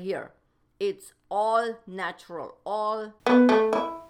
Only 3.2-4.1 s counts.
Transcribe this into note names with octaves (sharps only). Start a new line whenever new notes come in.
B3
A3
E4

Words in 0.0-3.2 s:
here. It's all natural, all